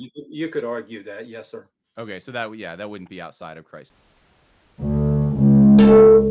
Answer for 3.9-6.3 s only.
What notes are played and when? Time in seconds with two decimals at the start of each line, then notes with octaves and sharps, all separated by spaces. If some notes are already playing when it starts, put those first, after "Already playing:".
4.80 D2
5.36 C#2
5.79 D#2 A4